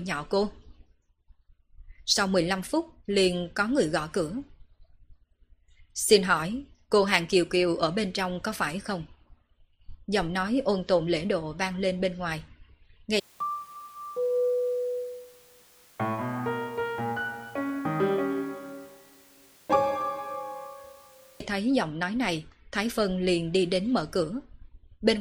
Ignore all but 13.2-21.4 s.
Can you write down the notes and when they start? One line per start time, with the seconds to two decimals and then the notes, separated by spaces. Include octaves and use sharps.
13.40 D6
14.16 B4
16.00 A2
16.18 B2
16.46 A#4
16.77 A#4
16.98 A#2
17.16 F#6
17.55 C#4
17.85 D#3
18.00 G3
18.18 C#4
19.69 C5 C#5 G#5 D6